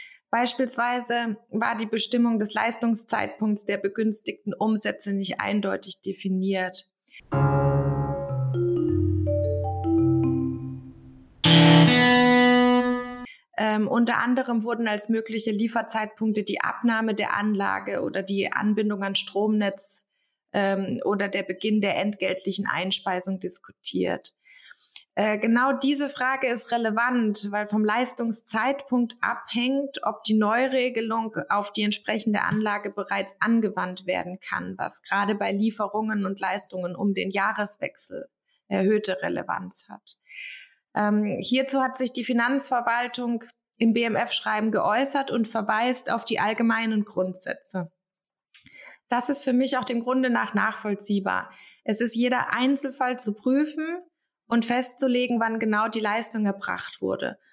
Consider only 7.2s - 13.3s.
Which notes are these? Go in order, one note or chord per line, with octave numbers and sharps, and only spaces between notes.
G1 C#2 C#3 E6 F6
C3
F4
D#4
F#2
D5
A4
G5
E4
C3
C4
E3 D4
B3